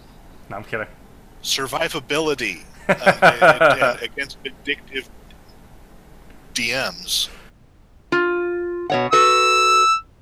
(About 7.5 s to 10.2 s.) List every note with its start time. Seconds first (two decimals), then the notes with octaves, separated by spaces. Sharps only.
8.12 F4
8.90 B2 C#5 F#5
9.13 F#4 A4 B4 E6